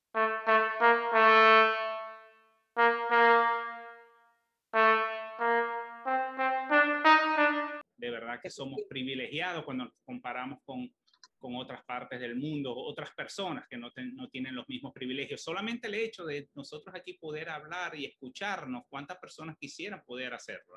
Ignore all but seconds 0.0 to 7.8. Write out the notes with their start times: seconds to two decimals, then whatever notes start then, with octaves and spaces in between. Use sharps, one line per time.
0.15 A3
0.47 A3
0.81 A#3
1.14 A3
2.78 A#3
3.11 A#3
4.74 A3
5.40 A#3
6.06 C4
6.38 C4
6.71 D4
7.05 D#4
7.37 D4